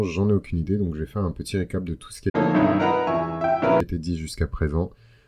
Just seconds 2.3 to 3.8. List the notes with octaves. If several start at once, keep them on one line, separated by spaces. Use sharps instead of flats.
D2 F3 A#3 D#4 A4 C#5
B1 G2 D#3 D#4 C#5 E5
A#4 B4 D#5 F#5 A#5 B5
E2 E5 G#5 C#6
E5 G5
A#1 C#4 E4 A#4 B4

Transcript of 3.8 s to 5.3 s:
a été dit jusqu'à présent.